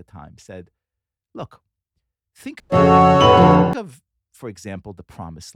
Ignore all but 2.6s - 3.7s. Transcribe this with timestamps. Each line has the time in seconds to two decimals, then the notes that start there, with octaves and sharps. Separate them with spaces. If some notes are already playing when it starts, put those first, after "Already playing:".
2.72 F2 A#2 C#3 F#4 A4 C#5
3.21 F1 D#4 B4 F#7
3.37 D3 F3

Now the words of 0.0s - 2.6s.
time said, Look, think